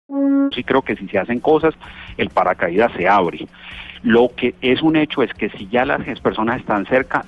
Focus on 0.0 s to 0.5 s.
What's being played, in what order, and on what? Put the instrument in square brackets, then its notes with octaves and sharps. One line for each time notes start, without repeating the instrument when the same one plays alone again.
[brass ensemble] C#4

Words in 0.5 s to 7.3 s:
sí creo que si se hacen cosas, el paracaídas se abre. Lo que es un hecho es que si ya las personas están cerca,